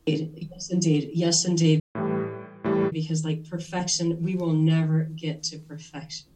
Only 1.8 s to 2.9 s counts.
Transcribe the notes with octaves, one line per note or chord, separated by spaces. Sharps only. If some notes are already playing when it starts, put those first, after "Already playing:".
A2 E3 G3
A2 E3 G3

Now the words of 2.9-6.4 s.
Because, like perfection, we will never get to perfection.